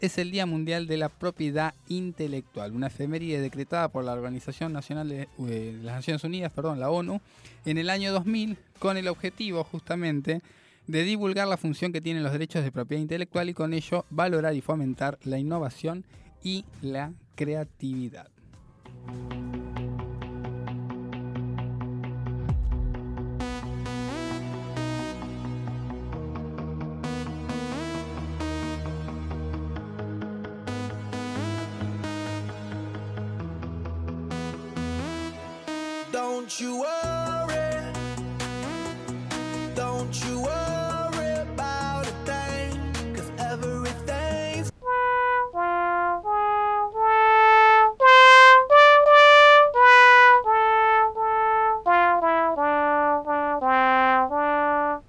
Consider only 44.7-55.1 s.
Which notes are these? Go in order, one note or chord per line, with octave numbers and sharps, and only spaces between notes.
B4
F4
G#4
A4
C5
D5
D5
B4
A4
A4
F4
E4
D4
D4
C4
D4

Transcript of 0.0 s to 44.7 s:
es el Día Mundial de la Propiedad Intelectual, una efeméride decretada por la Organización Nacional de, eh, las Naciones Unidas, perdón, la ONU, en el año 2000 con el objetivo justamente de divulgar la función que tienen los derechos de propiedad intelectual y con ello valorar y fomentar la innovación y la creatividad. Don't you worry. Don't you worry about a thing. Cause everything's